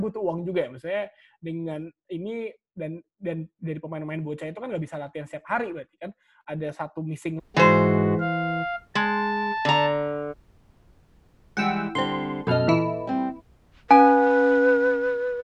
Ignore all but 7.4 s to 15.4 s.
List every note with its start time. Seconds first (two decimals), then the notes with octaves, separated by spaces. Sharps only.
7.56 G#2 E3 G#3 F#4 C5
8.20 F5
8.95 G#3 A5
9.65 D3 A#5
11.57 E3 G3 G#3 F#5 G5 E6
11.95 D3 G3 C4 C6
12.47 F#2 B2 A4 D#5 F6
12.67 A#2 E3 E4
13.07 G3 C4
13.91 C#4 B4 G#5